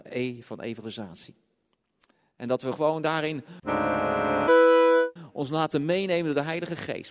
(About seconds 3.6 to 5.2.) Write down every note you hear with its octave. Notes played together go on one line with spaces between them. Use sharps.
D2 G#2 C#3 C4 D4 D#4
E4 B4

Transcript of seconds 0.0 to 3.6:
E van evangelisatie. En dat we gewoon daarin